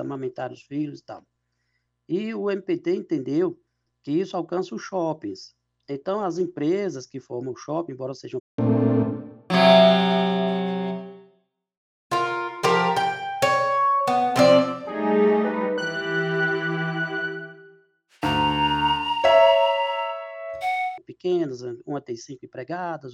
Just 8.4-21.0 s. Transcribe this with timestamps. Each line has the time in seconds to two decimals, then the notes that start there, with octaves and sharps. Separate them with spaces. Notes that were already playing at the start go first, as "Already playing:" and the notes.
8.58 A#2 A3 C4 D4
9.50 C3 F#3
12.11 F4 A#4
12.63 F3 G4 A#4
12.96 G5
13.42 C#5
14.07 B3
14.36 F3 C4 D5
14.87 G3 A3 D#4 G#4
15.44 B4
15.78 E3 E4 G4 F#6
18.23 D2 A#5
19.24 C#5 E5
20.62 F#5